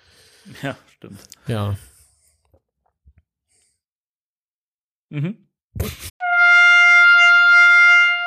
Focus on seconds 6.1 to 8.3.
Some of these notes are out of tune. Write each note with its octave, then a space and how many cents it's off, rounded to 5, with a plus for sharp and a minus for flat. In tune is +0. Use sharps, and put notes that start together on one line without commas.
F5 +5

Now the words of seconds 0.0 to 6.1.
Ja, stimmt. Ja. Mhm.